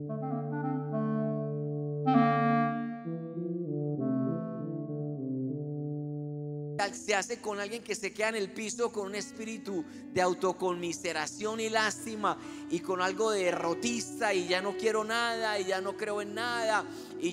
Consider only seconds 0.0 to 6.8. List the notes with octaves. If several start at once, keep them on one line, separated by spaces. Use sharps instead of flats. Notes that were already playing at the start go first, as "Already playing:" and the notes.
Already playing: D3
A3
C4
A#3
D4
C4
A3
C4
A#3
E3
F3
D3
C3 A3
E3
D3
D3
C3
D3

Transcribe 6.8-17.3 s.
hace con alguien que se queda en el piso con un espíritu de autoconmiseración y lástima y con algo de derrotista y ya no quiero nada y ya no creo en nada y